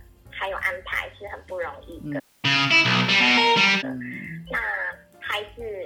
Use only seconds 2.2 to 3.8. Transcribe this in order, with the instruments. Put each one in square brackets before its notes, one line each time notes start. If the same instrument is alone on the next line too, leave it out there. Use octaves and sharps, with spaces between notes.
[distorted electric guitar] C#3
E4
B1
G3
B2
A#4
G3